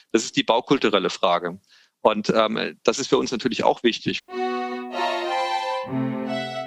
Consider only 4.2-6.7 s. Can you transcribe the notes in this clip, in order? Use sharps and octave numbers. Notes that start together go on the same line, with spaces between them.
B3 F#4
F4 C#5 D#5 E5 A5 A#5
C5 G5 A5 B5
C3 A3
E5 F#5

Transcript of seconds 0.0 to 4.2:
das ist die baukulturelle Frage. Und ähm, das ist für uns natürlich auch wichtig.